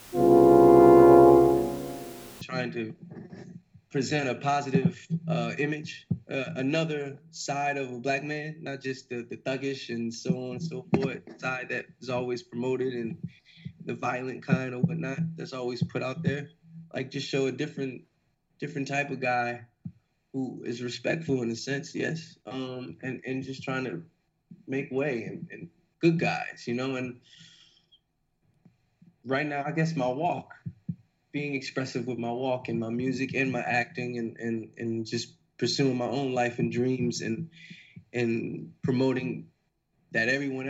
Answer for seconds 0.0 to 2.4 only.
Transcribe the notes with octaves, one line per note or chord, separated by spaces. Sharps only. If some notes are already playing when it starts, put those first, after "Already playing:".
C2 C#3 B3 F4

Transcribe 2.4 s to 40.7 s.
trying to present a positive uh, image, uh, another side of a black man, not just the, the thuggish and so on and so forth side that is always promoted and the violent kind or whatnot that's always put out there. Like just show a different different type of guy who is respectful in a sense, yes. Um, and, and just trying to make way and, and good guys, you know, and right now I guess my walk, being expressive with my walk and my music and my acting and, and, and just pursuing my own life and dreams and and promoting that everyone